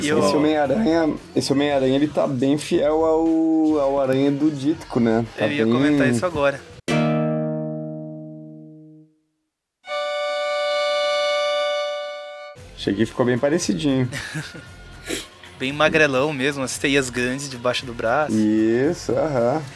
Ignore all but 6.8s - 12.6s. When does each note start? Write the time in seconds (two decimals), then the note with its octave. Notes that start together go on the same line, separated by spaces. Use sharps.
6.88 D#3 A#3 D5 E5
9.86 D5 F#5